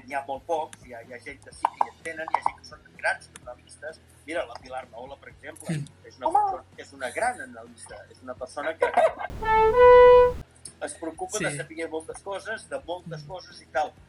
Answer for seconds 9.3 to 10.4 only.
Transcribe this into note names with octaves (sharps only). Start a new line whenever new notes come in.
A4
B4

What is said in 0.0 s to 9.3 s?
N'hi ha molt pocs, hi ha, hi ha gent que sí que hi entenen, hi ha gent que són grans analistes. Mira, la Pilar Noula, per exemple, Mm. és una, persona, és una gran analista, és una persona que